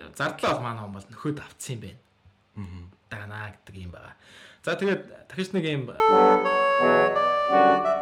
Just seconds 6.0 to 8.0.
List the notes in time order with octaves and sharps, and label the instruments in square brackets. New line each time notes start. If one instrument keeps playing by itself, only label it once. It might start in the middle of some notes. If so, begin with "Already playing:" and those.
Already playing: [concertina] A4
[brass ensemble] G2 F#3 B3
[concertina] C#5
[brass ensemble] E2 B2 F#3
[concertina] D5
[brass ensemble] F#2 D3 G3 C#4 F#4
[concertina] E5